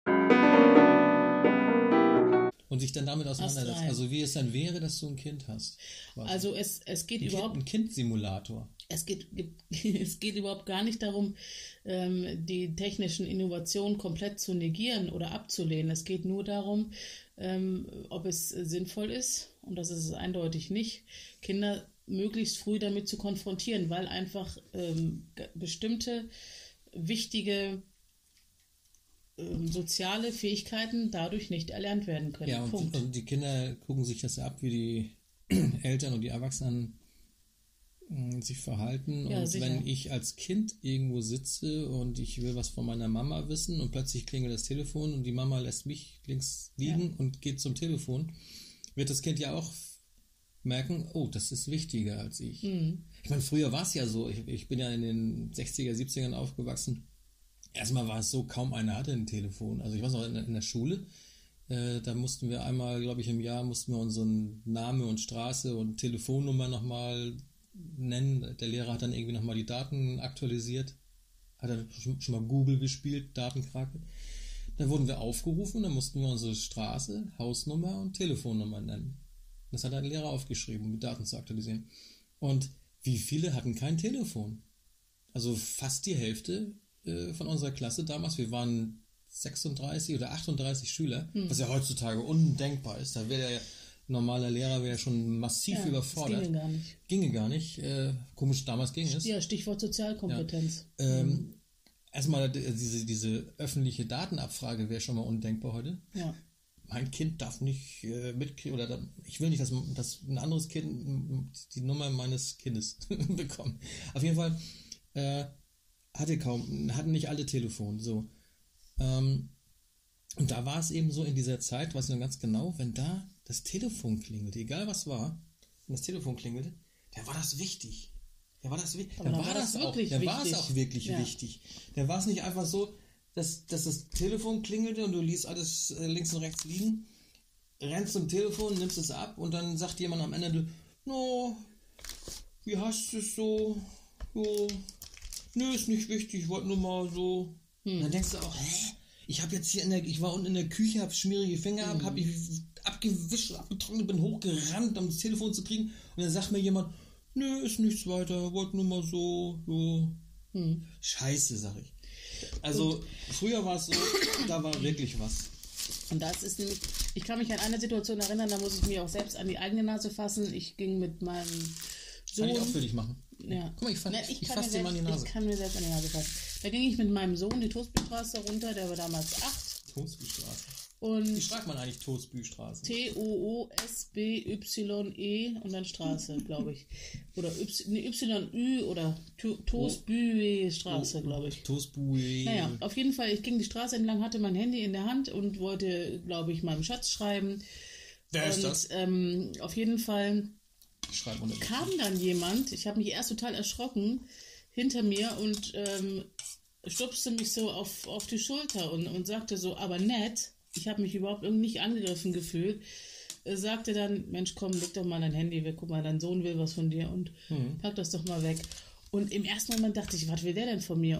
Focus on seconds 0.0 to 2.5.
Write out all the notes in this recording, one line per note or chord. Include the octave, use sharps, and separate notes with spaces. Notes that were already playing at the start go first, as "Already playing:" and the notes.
C#2 C#3 F#3
B3
D4
A#3 C#4
D2 C#3 F#3 B3 D4
C#2 C#3 G3 B3
A#3
E4 G4
B1 B2 F#3
F#4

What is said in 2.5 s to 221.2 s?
Und dich dann damit auseinandersetzt. Also wie es dann wäre, dass du ein Kind hast. quasi. Also es, es geht ein, überhaupt kind, ein Kind-Simulator. es geht, es geht überhaupt gar nicht darum, ähm, die technischen Innovationen komplett zu negieren oder abzulehnen. Es geht nur darum, ähm, ob es sinnvoll ist, und das ist es eindeutig nicht, Kinder möglichst früh damit zu konfrontieren, weil einfach ähm, bestimmte wichtige ähm, soziale Fähigkeiten dadurch nicht erlernt werden können. Ja, und, Punkt. und die Kinder gucken sich das ab, wie die Eltern und die Erwachsenen sich verhalten. Ja, und sicher. wenn ich als Kind irgendwo sitze und ich will was von meiner Mama wissen und plötzlich klingelt das Telefon und die Mama lässt mich links liegen und geht zum Telefon, wird das Kind ja auch merken, oh, das ist wichtiger als ich. Mhm. Ich meine, früher war es ja so, ich, ich bin ja in den 60er, 70ern aufgewachsen. Erstmal war es so, kaum einer hatte ein Telefon. Also ich weiß noch, in, der- in der Schule, äh, da mussten wir einmal, glaube ich, im Jahr mussten wir unseren Name und Straße und Telefonnummer nochmal nennen. Der Lehrer hat dann irgendwie nochmal die Daten aktualisiert. Hat dann schon, mal Google gespielt, Datenkrake. Dann wurden wir aufgerufen dann mussten wir unsere Straße, Hausnummer und Telefonnummer nennen. Das hat ein Lehrer aufgeschrieben, um die Daten zu aktualisieren. Und wie viele hatten kein Telefon? Also fast die Hälfte äh, von unserer Klasse damals. Wir waren 36 oder 38 Schüler, Hm. was ja heutzutage undenkbar ist. Da wäre der normale Lehrer wäre schon massiv Ja, überfordert. ginge gar nicht. Ginge gar nicht. Äh, komisch, damals ging es. Ja, Stichwort Sozialkompetenz. Ähm, erstmal äh, diese, diese öffentliche Datenabfrage wäre schon mal undenkbar heute. Ja. Mein Kind darf nicht äh, mitkriegen oder da, ich will nicht, dass, dass ein anderes Kind die Nummer meines Kindes bekommt. Auf jeden Fall äh, hatte kaum, hatten nicht alle Telefon. So. Ähm, und da war es eben so in dieser Zeit, weiß ich noch ganz genau, wenn da das Telefon klingelte, egal was war, wenn das Telefon klingelte, dann war das wichtig. Da war das, dann dann war das das auch, wirklich dann war es wichtig. auch wirklich Ja. wichtig. Dann war es nicht einfach so, dass, dass das Telefon klingelte und du ließ alles äh, links und rechts liegen, rennst zum Telefon, nimmst es ab und dann sagt jemand am Ende, no, wie hast du es so? So, nö, ist nicht wichtig, ich wollte nur mal so. Und dann denkst du auch, hä? Ich habe jetzt hier in der, ich war unten in der Küche, habe schmierige Finger ab, habe ich abgewischt, abgetrocknet, bin hochgerannt, um das Telefon zu kriegen. Und dann sagt mir jemand, nö, ist nichts weiter, wollte nur mal so, so. Scheiße, sag ich. Also, früher war es so, da war wirklich was. Und das ist nämlich, ich kann mich an eine Situation erinnern, da muss ich mir auch selbst an die eigene Nase fassen. Ich ging mit meinem Sohn. Kann ich auch für dich machen. Ja. Guck mal, ich, fass- Ne, ich, kann fass mir dir mal in die selbst- Nase. Ich kann mir selbst an die Nase fassen. Da ging ich mit meinem Sohn die Toaststraße runter, der war damals acht. Toastbüstraße. Wie Und schreibt man eigentlich Toastbüstraße? T-O-O-S-B-Y-E und dann Straße, glaube ich. Oder Y-Ü oder To- Toastbüe-Straße, glaube ich. Toastbui. Naja, auf jeden Fall, ich ging die Straße entlang, hatte mein Handy in der Hand und wollte, glaube ich, meinem Schatz schreiben. Wer ist und das? Ähm, auf jeden Fall kam dann jemand, ich habe mich erst total erschrocken, hinter mir und ähm, stupste mich so auf, auf die Schulter und, und sagte so, aber nett, ich habe mich überhaupt irgendwie nicht angegriffen gefühlt, äh, sagte dann, Mensch, komm, leg doch mal dein Handy weg, guck mal, dein Sohn will was von dir und Mhm. pack das doch mal weg. Und im ersten Moment dachte ich, was will der denn von mir?